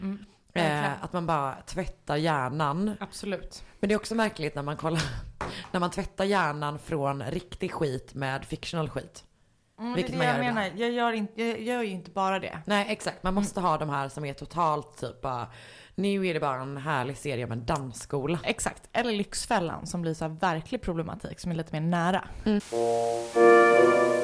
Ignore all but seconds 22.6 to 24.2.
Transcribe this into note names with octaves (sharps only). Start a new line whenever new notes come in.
A#2
A#3 F4 D5
B2